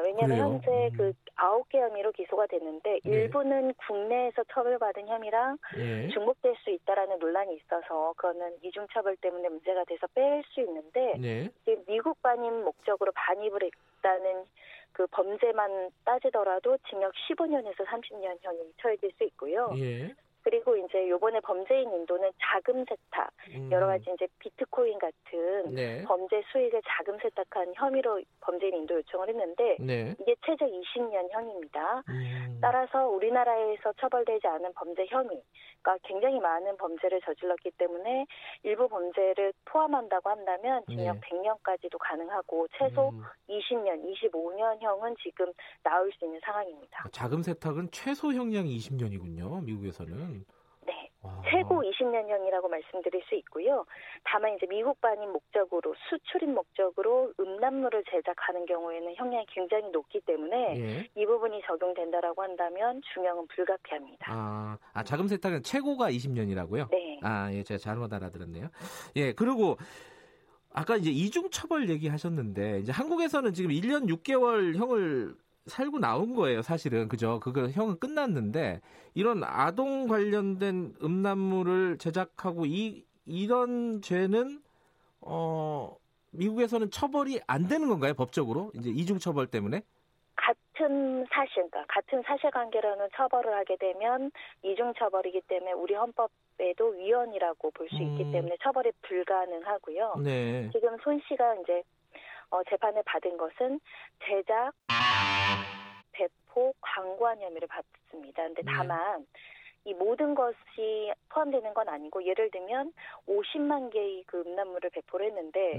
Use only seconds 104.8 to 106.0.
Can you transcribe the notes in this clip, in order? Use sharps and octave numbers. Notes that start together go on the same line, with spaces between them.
A#2
B2
G2